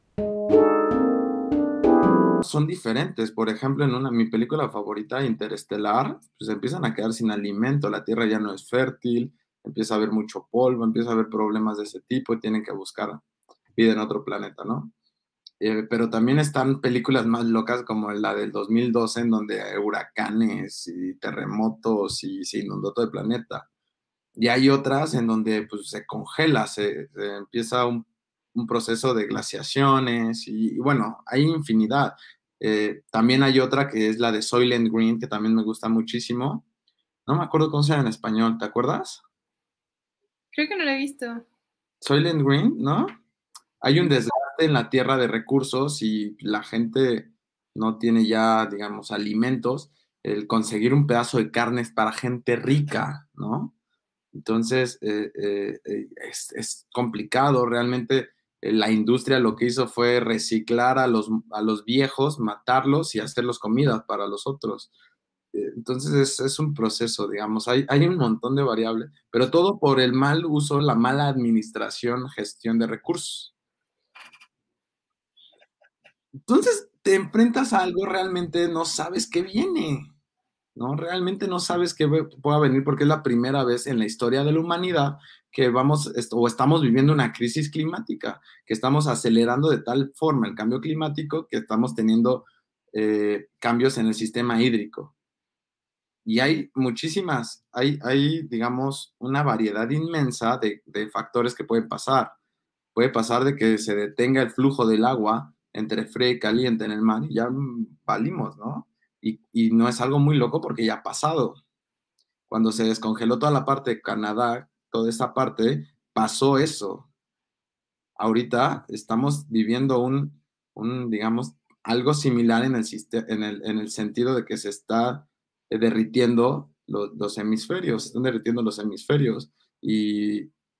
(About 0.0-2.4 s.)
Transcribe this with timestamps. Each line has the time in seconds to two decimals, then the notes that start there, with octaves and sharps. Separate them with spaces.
0.18 G#3
0.49 D4 D#4 F#4 G#4 A4
0.91 A#3 C4
1.52 D4
1.84 B3 D4 E4 G4 G#4 B4
2.03 F3 G3 A3 C4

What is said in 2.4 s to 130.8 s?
son diferentes. Por ejemplo, en una, mi película favorita, Interestelar, pues empiezan a quedar sin alimento, la Tierra ya no es fértil, empieza a haber mucho polvo, empieza a haber problemas de ese tipo y tienen que buscar vida en otro planeta, ¿no? Eh, pero también están películas más locas como la del 2012, en donde hay huracanes y terremotos y se inundó todo el planeta. Y hay otras en donde pues, se congela, se empieza un un proceso de glaciaciones y, bueno, hay infinidad. Eh, también hay otra que es la de Soylent Green, que también me gusta muchísimo. No me acuerdo cómo se llama en español, ¿te acuerdas? Creo que no la he visto. Soylent Green, ¿no? Hay un desgaste en la tierra de recursos y la gente no tiene ya, digamos, alimentos. El conseguir un pedazo de carne es para gente rica, ¿no? Entonces, eh, eh, es, es, complicado realmente eh, la industria lo que hizo fue reciclar a los, a los viejos, matarlos y hacerlos comida para los otros. Eh, entonces es, un proceso, digamos, hay, hay, un montón de variables, pero todo por el mal uso, la mala administración, gestión de recursos. Entonces te enfrentas a algo realmente no sabes qué viene, ¿no? Realmente no sabes qué pueda venir porque es la primera vez en la historia de la humanidad que vamos o estamos viviendo una crisis climática, que estamos acelerando de tal forma el cambio climático que estamos teniendo eh, cambios en el sistema hídrico. Y hay muchísimas, hay, hay digamos, una variedad inmensa de, de factores que pueden pasar. Puede pasar de que se detenga el flujo del agua entre frío y caliente en el mar y ya valimos, ¿no? Y, y, no es algo muy loco porque ya ha pasado. Cuando se descongeló toda la parte de Canadá, toda esa parte, pasó eso. Ahorita estamos viviendo un, un digamos, algo similar en el, en, el, en el sentido de que se está eh, derritiendo los, los, hemisferios, se están derritiendo los hemisferios y,